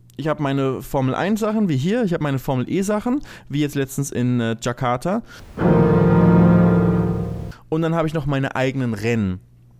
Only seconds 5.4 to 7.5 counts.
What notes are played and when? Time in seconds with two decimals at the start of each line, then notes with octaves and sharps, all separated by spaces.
5.58 A1 D2 A#2 D#3 F3 G3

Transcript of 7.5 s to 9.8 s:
Und dann habe ich noch meine eigenen Rennen.